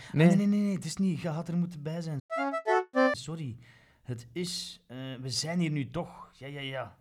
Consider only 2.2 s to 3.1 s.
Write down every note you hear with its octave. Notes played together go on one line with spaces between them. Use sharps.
E5
C#4 F5
E5
F#4 A4 E5
C4 D5